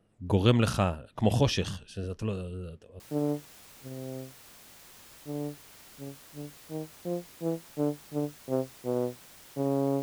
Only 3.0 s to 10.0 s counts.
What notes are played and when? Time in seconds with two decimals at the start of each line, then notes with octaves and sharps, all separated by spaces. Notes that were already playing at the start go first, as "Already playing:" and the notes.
3.11 D3
3.83 C3
5.26 D3
5.99 C#3
6.34 D3
6.70 D#3
7.05 F3
7.42 E3
7.78 D3
8.13 D3
8.49 C3
8.85 B2
9.57 C#3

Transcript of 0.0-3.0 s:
גורם לך, כמו חושך, שזה, לא,